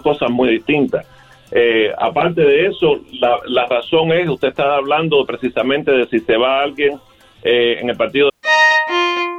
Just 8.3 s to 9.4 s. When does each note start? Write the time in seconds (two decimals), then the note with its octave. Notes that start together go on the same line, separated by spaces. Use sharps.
8.45 D#5 A#5
8.88 F4